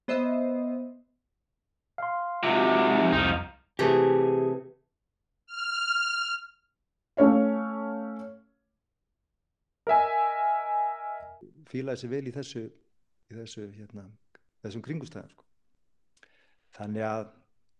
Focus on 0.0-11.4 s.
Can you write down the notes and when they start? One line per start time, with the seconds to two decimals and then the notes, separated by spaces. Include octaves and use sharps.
0.08 B3 C5 D#5 E5
1.98 F5 C6
2.43 G#2 C3 F4 F#4
2.98 F3 D#4
3.12 C2 F2 F3 D#4
3.79 C3 E3 A3 G4 G#4
5.47 F6
7.17 A3 C#4 C#5 F5
9.87 A#4 D#5 E5 G#5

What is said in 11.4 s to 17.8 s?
fílaði sér vel í þessu í þessu hérna, þessum kringustæðum sko. þannig að